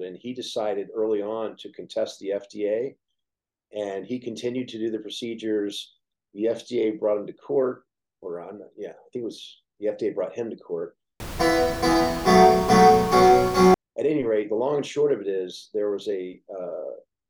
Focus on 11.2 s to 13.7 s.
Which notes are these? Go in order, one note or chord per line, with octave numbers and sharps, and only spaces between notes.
E3 B3 E4
E3 B3 E4
B2 F#3 A3 D#4
B2 F#3 A3 D#4
B2 F#3 C#4
B2 F#3 C#4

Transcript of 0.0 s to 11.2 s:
and he decided early on to contest the FDA and he continued to do the procedures. The FDA brought him to court, or on, yeah, I think it was the FDA brought him to court.